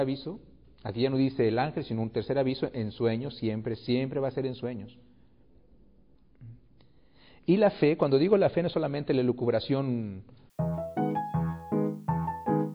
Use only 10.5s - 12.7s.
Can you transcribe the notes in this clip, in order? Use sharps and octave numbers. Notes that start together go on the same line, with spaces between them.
E2 D#5
E5
D#3 G#3 B3 F#5
G#5
E2
D#3 G#3 B3
E2 A5
A5
D#3 G#3 B3 G#5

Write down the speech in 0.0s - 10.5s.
aviso, Aquí ya no dice el ángel, sino un tercer aviso en sueños, siempre, siempre va a ser en sueños. Y la fe, cuando digo la fe no es solamente la elucubración